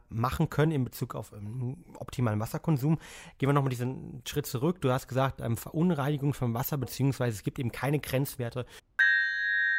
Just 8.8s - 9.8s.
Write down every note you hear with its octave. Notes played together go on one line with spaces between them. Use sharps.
G6 G#6 A#6